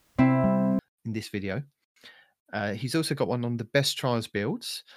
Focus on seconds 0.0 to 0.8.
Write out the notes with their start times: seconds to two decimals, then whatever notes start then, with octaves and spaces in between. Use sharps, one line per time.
0.18 C3 C4 E4
0.44 G3